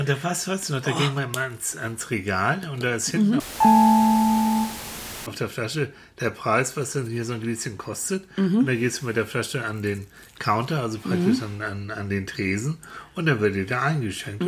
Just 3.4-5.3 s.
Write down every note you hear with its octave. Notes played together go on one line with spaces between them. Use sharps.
A3 G#5 A5